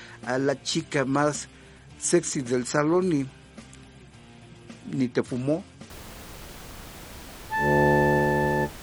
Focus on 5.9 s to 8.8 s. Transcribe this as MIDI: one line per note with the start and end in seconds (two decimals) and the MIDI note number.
7.52 8.64 38
7.52 8.64 81